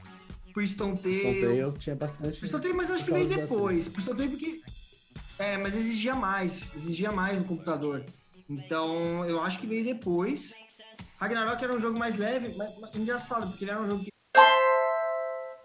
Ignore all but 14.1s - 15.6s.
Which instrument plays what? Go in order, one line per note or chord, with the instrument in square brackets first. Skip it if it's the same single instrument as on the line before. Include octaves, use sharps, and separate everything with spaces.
[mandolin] C5 E5 A5 C6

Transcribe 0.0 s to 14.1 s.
Priston Priston Tale. Tale tinha bastante... Priston Tale, mas eu acho que veio depois. Priston Tale porque... É, mas exigia mais, exigia mais no computador. Então, eu acho que veio depois. Ragnarok era um jogo mais leve, mas, mas engraçado, porque ele era um jogo que